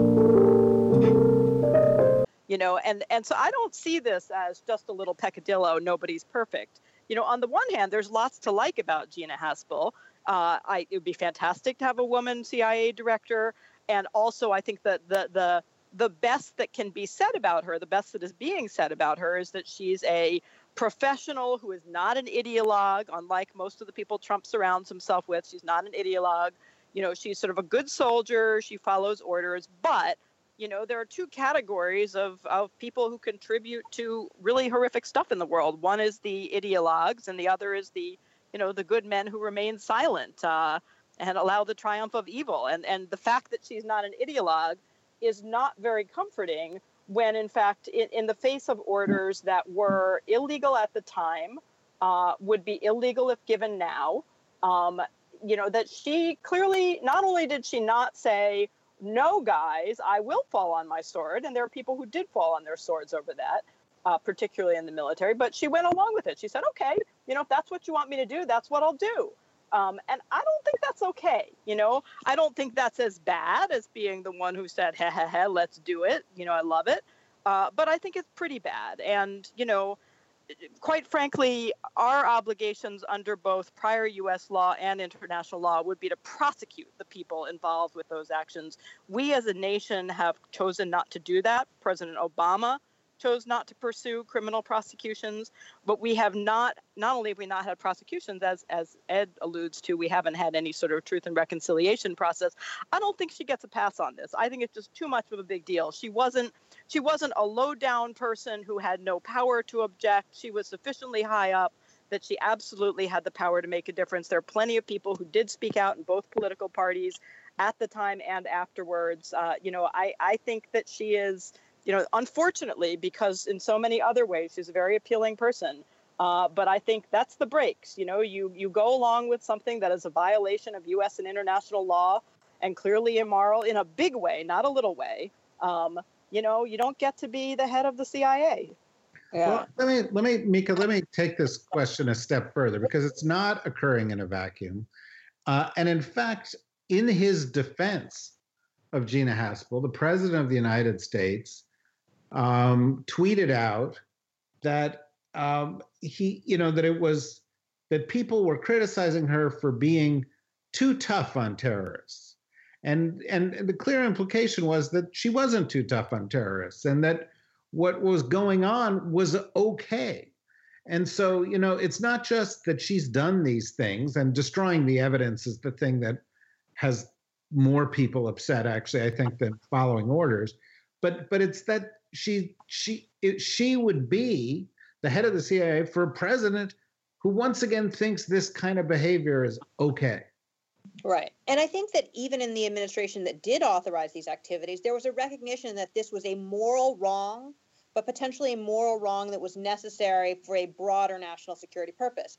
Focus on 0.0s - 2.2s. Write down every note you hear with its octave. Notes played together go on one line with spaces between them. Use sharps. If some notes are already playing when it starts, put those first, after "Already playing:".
Already playing: A#2 F3 D4 A4 A#4
A4
A#4
G4
A4
C3 G3 A#3 A#4
A4
A#4
D5
D#5
D5
C5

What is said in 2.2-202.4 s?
You know, and, and so I don't see this as just a little peccadillo, nobody's perfect. You know, on the one hand, there's lots to like about Gina Haspel. Uh, I, it would be fantastic to have a woman CIA director. And also, I think that the, the, the best that can be said about her, the best that is being said about her, is that she's a professional who is not an ideologue, unlike most of the people Trump surrounds himself with. She's not an ideologue. You know, she's sort of a good soldier. She follows orders. But, you know, there are two categories of, of people who contribute to really horrific stuff in the world. One is the ideologues, and the other is the, you know, the good men who remain silent uh, and allow the triumph of evil. And, and the fact that she's not an ideologue is not very comforting when, in fact, in, in the face of orders that were illegal at the time, uh, would be illegal if given now. Um, you know, that she clearly, not only did she not say, no, guys, I will fall on my sword, and there are people who did fall on their swords over that, uh, particularly in the military, but she went along with it. She said, okay, you know, if that's what you want me to do, that's what I'll do. Um, and I don't think that's okay. You know, I don't think that's as bad as being the one who said, "Ha ha ha, let's do it." You know, I love it, uh, but I think it's pretty bad. And you know, quite frankly, our obligations under both prior U.S. law and international law would be to prosecute the people involved with those actions. We, as a nation, have chosen not to do that. President Obama chose not to pursue criminal prosecutions, but we have not. Not only have we not had prosecutions, as as Ed alludes to, we haven't had any sort of truth and reconciliation process. I don't think she gets a pass on this. I think it's just too much of a big deal. She wasn't. She wasn't a low down person who had no power to object. She was sufficiently high up that she absolutely had the power to make a difference. There are plenty of people who did speak out in both political parties at the time and afterwards. Uh, you know, I, I think that she is you know, unfortunately, because in so many other ways she's a very appealing person. Uh, but I think that's the breaks. You know, you you go along with something that is a violation of U.S. and international law and clearly immoral in a big way, not a little way. Um, you know, you don't get to be the head of the CIA. Yeah. Well, let me let me Mieke, let me take this question a step further because it's not occurring in a vacuum. Uh, and in fact, in his defense of Gina Haspel, the president of the United States um, tweeted out that um, he, you know, that it was that people were criticizing her for being too tough on terrorists, and and the clear implication was that she wasn't too tough on terrorists, and that what was going on was okay. And so, you know, it's not just that she's done these things and destroying the evidence is the thing that has more people upset, actually, I think, than following orders. But but it's that she she she would be the head of the CIA for a president who once again thinks this kind of behavior is okay. Right. And I think that even in the administration that did authorize these activities, there was a recognition that this was a moral wrong, but potentially a moral wrong that was necessary for a broader national security purpose.